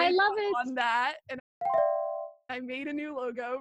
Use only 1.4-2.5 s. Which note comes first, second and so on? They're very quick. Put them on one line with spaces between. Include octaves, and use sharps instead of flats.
F5 G5 C6 E5 D5